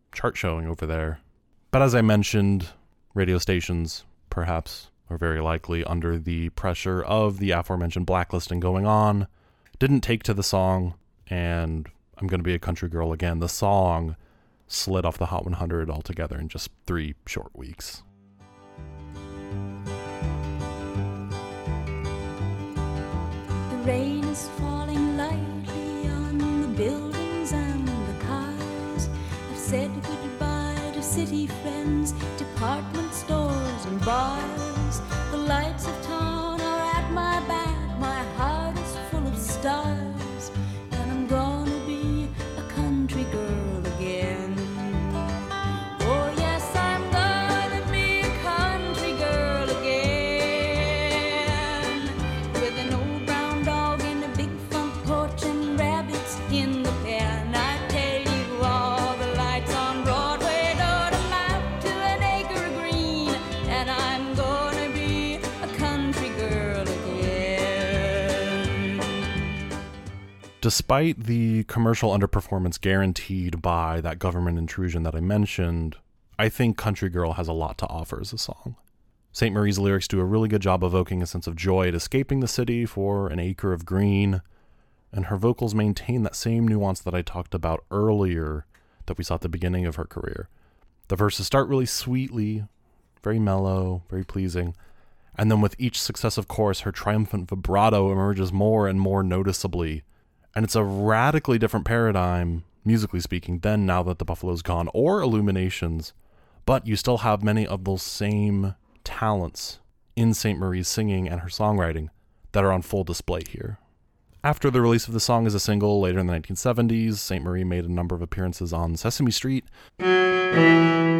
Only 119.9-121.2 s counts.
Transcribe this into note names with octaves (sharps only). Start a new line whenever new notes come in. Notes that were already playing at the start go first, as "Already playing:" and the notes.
F#3
E3